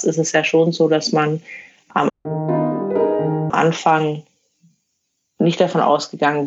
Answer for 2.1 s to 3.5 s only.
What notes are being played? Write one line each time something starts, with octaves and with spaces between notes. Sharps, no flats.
D#3
B3 D#4 F4
G3
B4
D#4 G#4 A#4
D#3